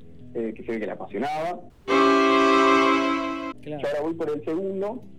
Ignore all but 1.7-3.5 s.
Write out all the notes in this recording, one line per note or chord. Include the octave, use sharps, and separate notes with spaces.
C#4 E4 G4 C5